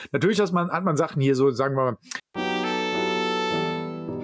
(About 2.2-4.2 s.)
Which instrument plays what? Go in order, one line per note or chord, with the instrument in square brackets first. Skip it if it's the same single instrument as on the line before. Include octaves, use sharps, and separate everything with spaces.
[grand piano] F#3 B3 D#4 [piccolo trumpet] G4
[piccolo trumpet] A4
[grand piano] F#3 B3 E4 G4
E3 G3 B3 E4 G4
B2 G3 D#4 G4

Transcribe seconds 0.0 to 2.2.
Natürlich hat man, hat man Sachen hier so, sagen wir mal,